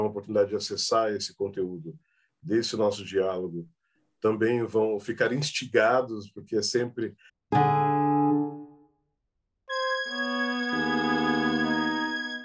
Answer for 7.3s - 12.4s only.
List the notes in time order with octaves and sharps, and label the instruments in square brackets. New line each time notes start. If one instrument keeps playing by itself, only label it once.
[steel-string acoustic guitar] D3 G#4
[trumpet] C5 [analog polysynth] G#6
[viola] B3 [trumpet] C#5
[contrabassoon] D#2 [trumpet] G#4
[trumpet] D#4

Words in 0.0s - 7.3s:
a oportunidade de acessar esse conteúdo desse nosso diálogo também vão ficar instigados, porque é sempre